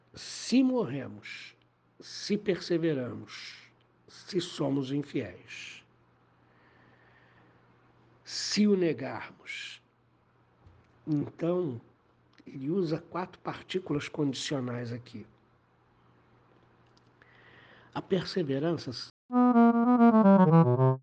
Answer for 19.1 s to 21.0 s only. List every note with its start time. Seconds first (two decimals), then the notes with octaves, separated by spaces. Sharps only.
19.33 B3
19.53 A#3
19.73 A#3
19.85 B3
19.98 A#3
20.11 A3
20.24 G3
20.38 F#3
20.45 D#3
20.51 E3
20.64 B2
20.77 C3